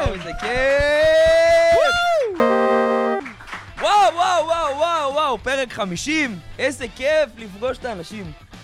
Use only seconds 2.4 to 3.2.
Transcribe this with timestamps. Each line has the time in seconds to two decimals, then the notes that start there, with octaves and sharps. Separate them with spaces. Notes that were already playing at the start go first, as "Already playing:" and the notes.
Already playing: A#3 C5 D#5
2.49 G4
2.69 A#3
2.89 G4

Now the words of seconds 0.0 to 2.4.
וואו, איזה כיף!